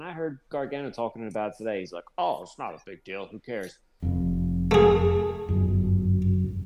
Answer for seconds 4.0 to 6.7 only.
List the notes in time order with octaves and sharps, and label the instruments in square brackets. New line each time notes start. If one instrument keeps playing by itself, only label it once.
[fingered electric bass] F1 F2
[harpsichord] A3 G#4
[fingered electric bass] G1 [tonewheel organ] F#2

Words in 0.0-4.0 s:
I heard Gargano talking about it today. He's like, "Oh, it's not a big deal. Who cares?